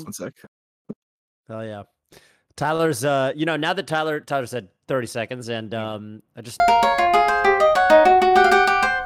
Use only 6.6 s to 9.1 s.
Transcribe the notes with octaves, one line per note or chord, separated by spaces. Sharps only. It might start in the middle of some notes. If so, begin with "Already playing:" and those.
Already playing: F5
A#4
C#5
F4
G#4 F5
C5
G4
D#5
C#5 F#5
D#4
F#4
F#4
G4 F#5
F5
G4 F#5
G4
C5